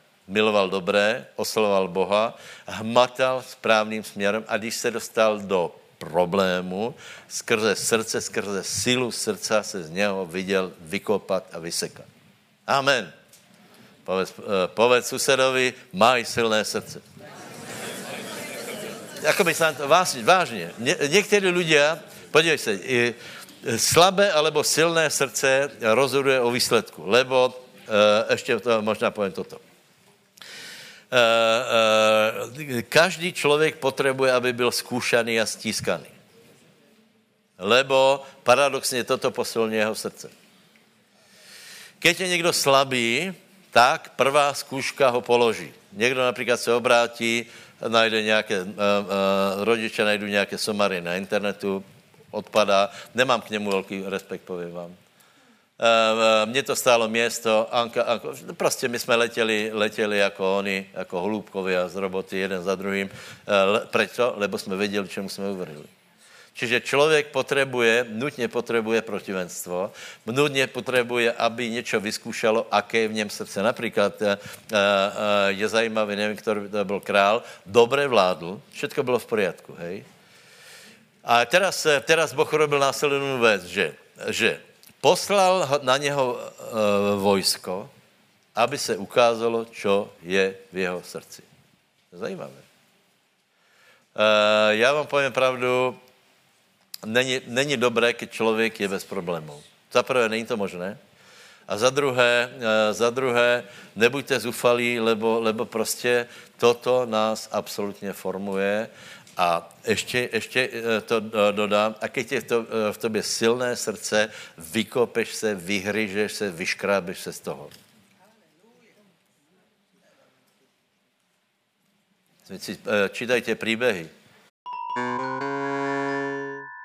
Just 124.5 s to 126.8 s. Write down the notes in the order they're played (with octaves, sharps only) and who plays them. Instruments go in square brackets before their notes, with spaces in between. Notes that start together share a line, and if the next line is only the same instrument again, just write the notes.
[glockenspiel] B5
A#5
B5
[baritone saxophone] B2
[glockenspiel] C6
[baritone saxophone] C3
[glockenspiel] F#6
[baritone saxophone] C#3 [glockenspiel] G6
[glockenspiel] G#6
A6
A6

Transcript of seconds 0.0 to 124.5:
miloval dobré, oslovoval Boha, hmatal správným směrem a když se dostal do problému, skrze srdce, skrze sílu srdca se z něho viděl vykopat a vysekat. Amen. Povedz, eh, povedz susedovi, maj silné srdce jako by snad, vážně, vážně. Ně, někteří lidé, podívej se, i, slabé alebo silné srdce rozhoduje o výsledku, lebo uh, ještě to možná povím toto. Každý člověk potřebuje, aby byl zkoušaný a stískaný. Lebo paradoxně toto posilňuje jeho srdce. Keď je někdo slabý, tak prvá zkouška ho položí. Někdo například se obrátí, najde nějaké, uh, uh, rodiče najdou nějaké somary na internetu, odpadá, nemám k němu velký respekt, povím vám. Uh, mě to stálo město, Anka, Anka, prostě my jsme letěli, letěli jako oni, jako holubkovi a z roboty jeden za druhým. Uh, proč Lebo jsme věděli, čemu jsme uvrhli. Čiže člověk potřebuje, nutně potřebuje protivenstvo, nutně potřebuje, aby něco vyskúšalo, aké je v něm srdce. Například uh, uh, je zajímavý, nevím, který to byl král, dobře vládl, všechno bylo v poriadku, hej. A teraz, teraz Boh robil následnou věc, že, že poslal na něho vojsko, aby se ukázalo, co je v jeho srdci. Zajímavé. Uh, já vám povím pravdu, není, není dobré, když člověk je bez problémů. Za prvé, není to možné. A za druhé, eh, za druhé nebuďte zufalí, lebo, lebo prostě toto nás absolutně formuje. A ještě, ještě eh, to eh, dodám, a když je to, v tobě silné srdce, vykopeš se, vyhryžeš se, vyškrábeš se z toho. Čítajte příběhy